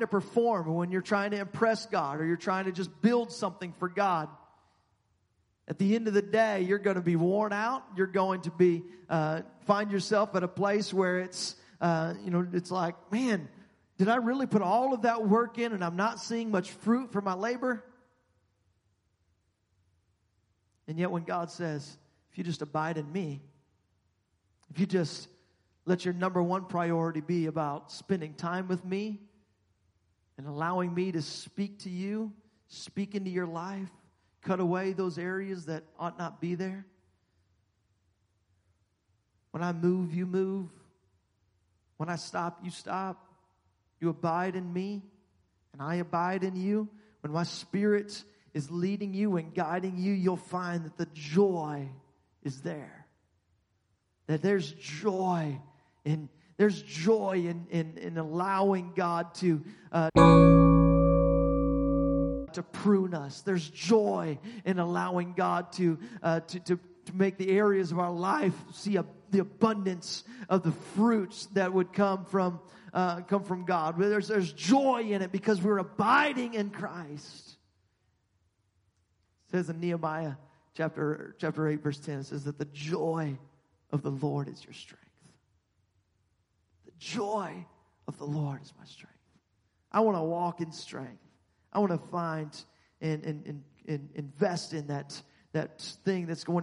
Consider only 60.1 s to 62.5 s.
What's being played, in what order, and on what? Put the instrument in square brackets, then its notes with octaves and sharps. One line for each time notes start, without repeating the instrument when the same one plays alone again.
[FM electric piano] A1 E3 C#4 B4 C#5 D6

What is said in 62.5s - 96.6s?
to prune us. There's joy in allowing God to, uh, to, to, to make the areas of our life see a, the abundance of the fruits that would come from, uh, come from God. There's, there's joy in it because we're abiding in Christ. It says in Nehemiah chapter, chapter 8 verse 10, it says that the joy of the Lord is your strength. The joy of the Lord is my strength. I want to walk in strength. I want to find and, and, and, and invest in that, that thing that's going